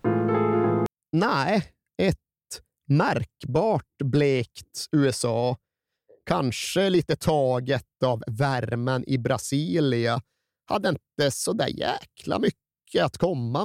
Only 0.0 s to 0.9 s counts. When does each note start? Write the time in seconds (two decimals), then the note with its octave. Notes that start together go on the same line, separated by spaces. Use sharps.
0.04 A2 E3 G#3 F4
0.28 A4
0.34 G#4
0.53 F4
0.64 A2 E3 G#3 G#4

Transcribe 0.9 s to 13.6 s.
nej, ett märkbart blekt USA, kanske lite taget av värmen i Brasilia, hade inte så där jäkla mycket att komma